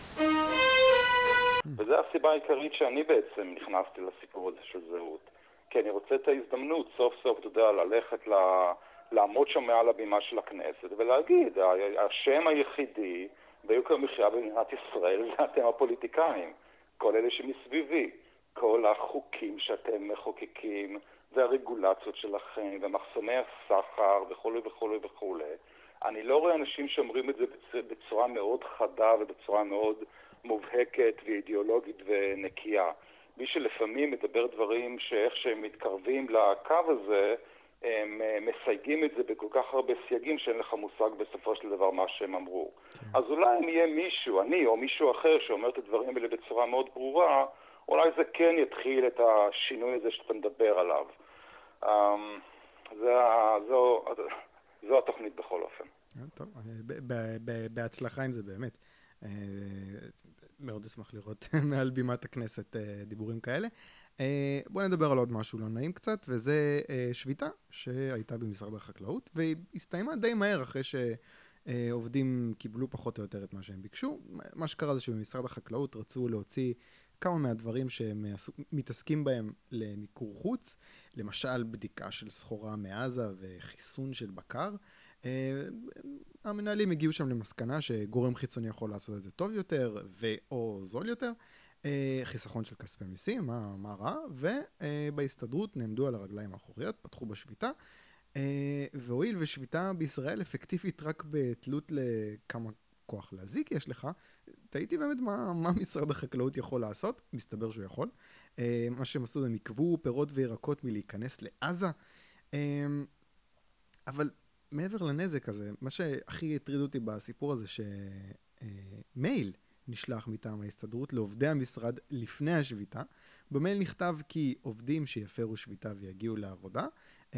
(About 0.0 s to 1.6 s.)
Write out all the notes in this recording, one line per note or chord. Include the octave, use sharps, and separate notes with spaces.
D#4
C5
B4
B4